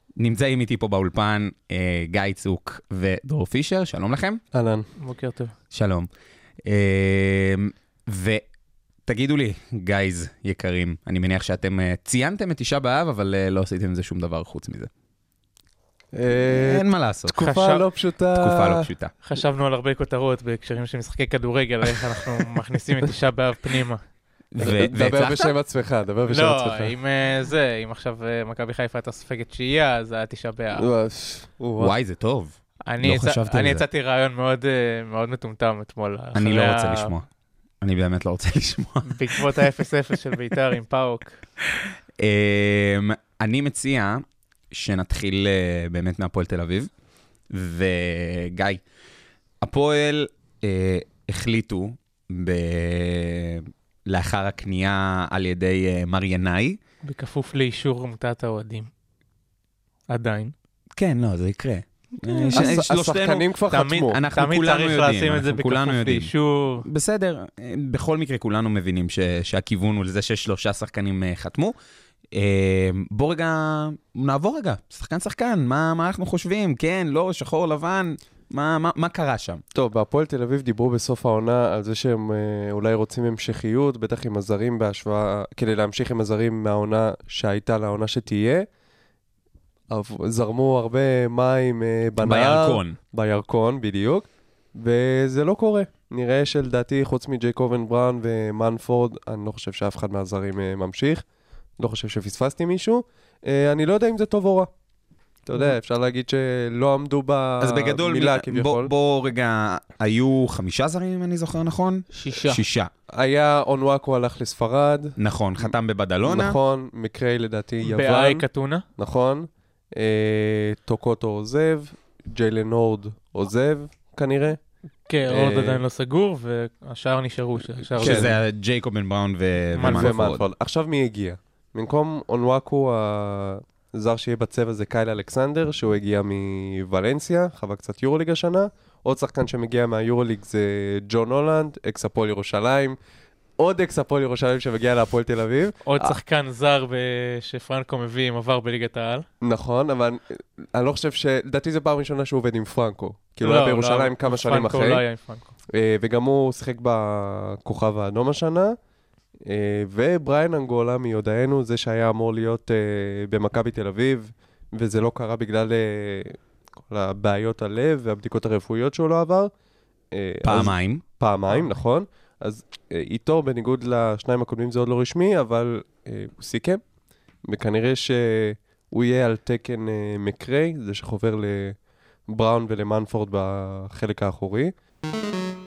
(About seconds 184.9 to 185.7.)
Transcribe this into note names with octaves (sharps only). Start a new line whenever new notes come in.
D#3
A3
G#3
F#3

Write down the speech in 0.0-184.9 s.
נמצאים איתי פה באולפן אה, גיא צוק ודרור פישר, שלום לכם. אהלן. בוקר טוב. שלום. אה, ותגידו לי, גייז יקרים, אני מניח שאתם אה, ציינתם את תשעה באב, אבל אה, לא עשיתם עם זה שום דבר חוץ מזה. אין מה לעשות. תקופה לא פשוטה. תקופה לא פשוטה. חשבנו על הרבה כותרות בהקשרים של משחקי כדורגל, איך אנחנו מכניסים את תשעה באב פנימה. דבר? בשם עצמך, דבר בשם לא, עצמך. אם אה, זה, אם עכשיו אה, מכבי חיפה הייתה סופגת שהייה, אז היה תשעה באב. וואי, זה טוב. אני לא יצא- חשבתי על אני זה. הצעתי רעיון מאוד אה, מאוד מטומטם אתמול. אני לא רוצה לשמוע. אני באמת לא רוצה לשמוע. בעקבות ה-0-0 של ביתר עם פאוק. אמ, אני מציע שנתחיל באמת מהפועל תל אביב. וגיא, הפועל החליטו ב... לאחר הקנייה על ידי אה, מר ינאי, בכפוף לאישור עמותת האוהדים. עדיין. כן, לא, זה יקרה. אה, שלושתנו- השחקנים כבר תמיד חתמו. אנחנו תמיד כולנו צריך יודעים, לשים את זה אנחנו כולנו בכפוף יודעים. לאישור. בסדר, אה, בכל מקרה כולנו מבינים ש, שהכיוון הוא לזה ששלושה שחקנים אה, חתמו. אה, בוא רגע, נעבור רגע, שחקן שחקן, מה, מה אנחנו חושבים? כן, לא, שחור, לבן, מה, מה, מה קרה שם? טוב, בהפועל תל אביב דיברו בסוף העונה על זה שהם אה, אולי רוצים המשכיות, בטח עם הזרים בהשוואה, כדי להמשיך עם הזרים מהעונה שהייתה לעונה שתהיה. זרמו הרבה מים אה, בנהר. בירקון. בירקון, בדיוק. וזה לא קורה. נראה שלדעתי, חוץ מג'ייקובן בראון ומנפורד, אני לא חושב שאף אחד מהזרים אה, ממשיך. לא חושב שפספסתי מישהו. אני לא יודע אם זה טוב או רע. אתה יודע, אפשר להגיד שלא עמדו אז בגדול, במילה מ- כביכול. בוא, בוא רגע, היו חמישה זרים אם אני זוכר נכון? שישה. שישה. היה אונוואקו הלך לספרד. נכון, חתם בבדלונה. נכון, מקריי לדעתי יוון. באייק אתונה. נכון. אה, טוקוטו עוזב, ג'יילן הורד עוזב, כנראה. כן, אה, עוד עדיין לא סגור, והשאר נשארו. שהשאר כן. שזה היה ג'ייקובן בראון. ומנפורד. ומנפורד. עכשיו מי הגיע? במקום אונוואקו, הזר שיהיה בצבע זה קייל אלכסנדר, שהוא הגיע מוולנסיה, חווה קצת יורוליג השנה. עוד שחקן שמגיע מהיורוליג זה ג'ון הולנד, אקס הפועל ירושלים. עוד אקס הפועל ירושלים שמגיע להפועל תל אביב. עוד אה. שחקן זר ב- שפרנקו מביא עם עבר בליגת העל. נכון, אבל אני לא חושב ש... לדעתי זו פעם ראשונה שהוא עובד עם פרנקו. כאילו, לא, היה בירושלים לא, כמה שנים פרנקו אחרי. לא היה עם פרנקו. אה, וגם הוא שיחק בכוכב האדום השנה. אה, ובריין אנגולה מיודענו, זה שהיה אמור להיות אה, במכבי תל אביב, וזה לא קרה בגלל אה, כל הבעיות הלב והבדיקות הרפואיות שהוא לא עבר. אה, אז- פעמיים. פעמיים, נכון. אז איתו, בניגוד לשניים הקודמים, זה עוד לא רשמי, אבל אה, הוא סיכם, וכנראה שהוא יהיה על תקן אה, מקריי, זה שחובר לבראון ולמנפורד בחלק האחורי.